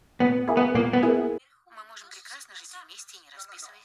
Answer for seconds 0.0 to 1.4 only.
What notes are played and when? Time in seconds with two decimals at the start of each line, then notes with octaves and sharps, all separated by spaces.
0.20 A#2 B3
0.48 A#3 E4 G#4
0.57 B3
0.75 A#2 A#3
0.93 B3
1.03 A#3 E4 G#4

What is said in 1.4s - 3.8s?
Мы можем прекрасно жить вместе и не расписываясь.